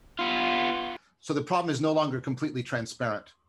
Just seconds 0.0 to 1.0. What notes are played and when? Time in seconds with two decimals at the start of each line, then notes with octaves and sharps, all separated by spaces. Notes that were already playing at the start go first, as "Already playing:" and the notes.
0.19 B3 F4